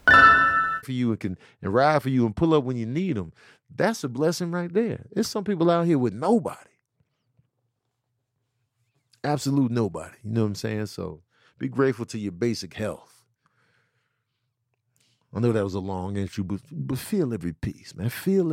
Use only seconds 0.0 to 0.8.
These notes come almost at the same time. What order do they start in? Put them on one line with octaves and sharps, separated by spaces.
F#6 A6 E6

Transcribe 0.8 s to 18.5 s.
for you and can and ride for you and pull up when you need them, that's a blessing right there. There's some people out here with nobody. Absolute nobody. You know what I'm saying? So be grateful to your basic health. I know that was a long intro, but, but feel every piece, man. Feel